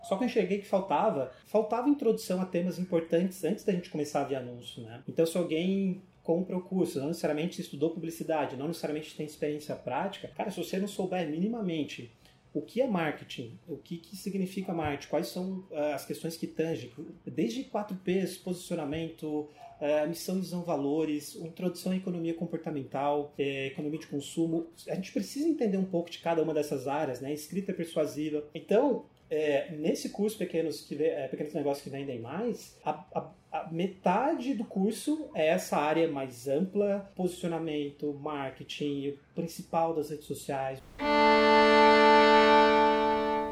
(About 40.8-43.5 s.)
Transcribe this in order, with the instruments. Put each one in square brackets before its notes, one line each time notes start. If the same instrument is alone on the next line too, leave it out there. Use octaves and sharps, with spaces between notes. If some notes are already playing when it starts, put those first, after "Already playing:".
[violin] A3 D4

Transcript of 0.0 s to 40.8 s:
Só que eu enxerguei que faltava, faltava introdução a temas importantes antes da gente começar a ver anúncio, né? Então, se alguém compra o curso, não necessariamente estudou publicidade, não necessariamente tem experiência prática, cara, se você não souber minimamente o que é marketing, o que, que significa marketing, quais são ah, as questões que tangem, desde 4Ps, posicionamento, ah, missão, visão, valores, introdução à economia comportamental, eh, economia de consumo. A gente precisa entender um pouco de cada uma dessas áreas, né? Escrita persuasiva. Então, é, nesse curso Pequenos, que, é, Pequenos Negócios que Vendem Mais, a, a- a metade do curso é essa área mais ampla, posicionamento, marketing, o principal das redes sociais,